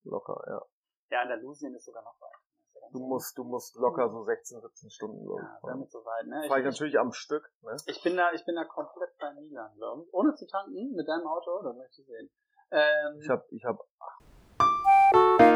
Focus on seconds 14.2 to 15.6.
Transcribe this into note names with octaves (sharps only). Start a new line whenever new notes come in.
D6
G5
F#4 A4
A#3 D#4 F4 F5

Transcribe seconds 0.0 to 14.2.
Locker, ja. Ja, Andalusien ist sogar noch weit. Du musst, du musst locker so 16, 17 Stunden, glaube Ja, ich. wäre fahren. mit so weit, ne? Fahr ich Ich, natürlich am Stück, ne? ich bin da, ich bin da komplett bei Milan, glaube ich. Ohne zu tanken, mit deinem Auto, das möchte ich sehen. Ähm, Ich habe ich hab